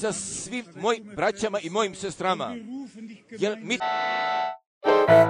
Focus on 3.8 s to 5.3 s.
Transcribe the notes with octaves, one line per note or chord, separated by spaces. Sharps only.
E5 F#5 A5
D#4 G#4 A4 C5 D5 G5
A1 A3 B4 E5 A5